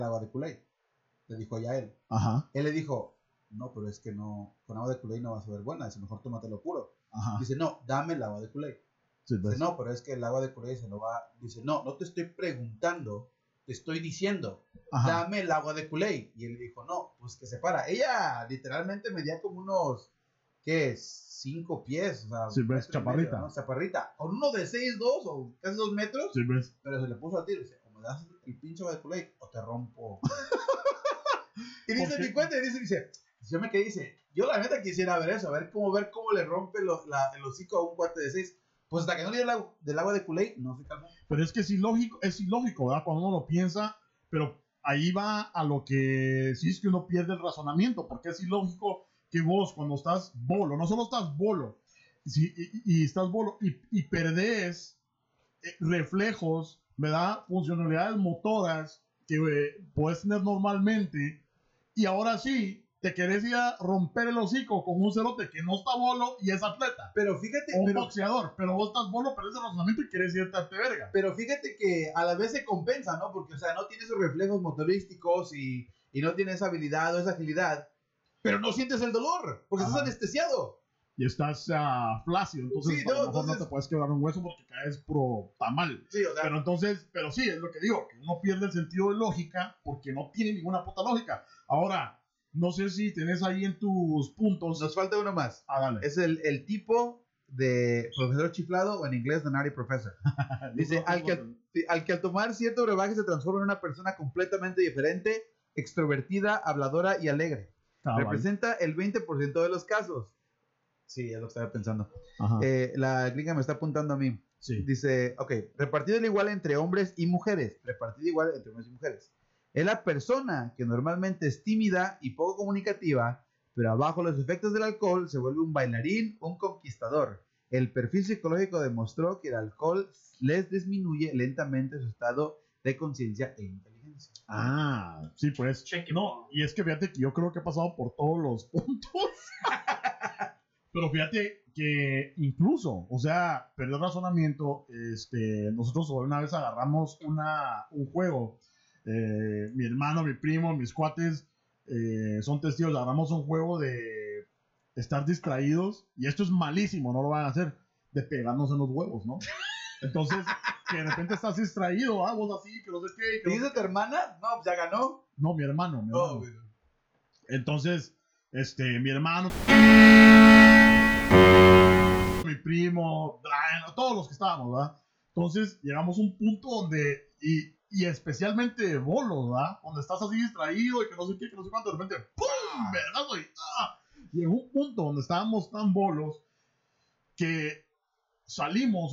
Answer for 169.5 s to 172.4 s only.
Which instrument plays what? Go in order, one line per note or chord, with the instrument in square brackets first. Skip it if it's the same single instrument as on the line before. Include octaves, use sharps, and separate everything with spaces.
[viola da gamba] A3 C#4
F#2